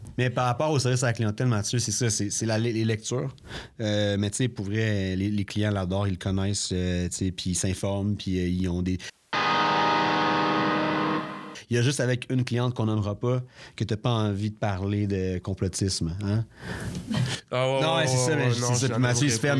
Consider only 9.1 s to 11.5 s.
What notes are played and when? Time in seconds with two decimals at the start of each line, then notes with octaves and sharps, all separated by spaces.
9.34 D#3 G3 G#3 B3 D#4